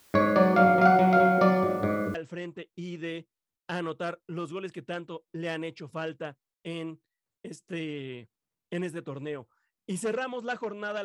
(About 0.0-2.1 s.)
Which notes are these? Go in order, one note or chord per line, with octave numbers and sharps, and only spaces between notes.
G#2 C#5
F#3 D5
F#3 F5
F#3 F5
F#5
F#3
F5
F#3
F#3 D5
G#2
G#2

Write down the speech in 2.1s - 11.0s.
al frente y de anotar los goles que tanto le han hecho falta en este, en este torneo. Y cerramos la jornada a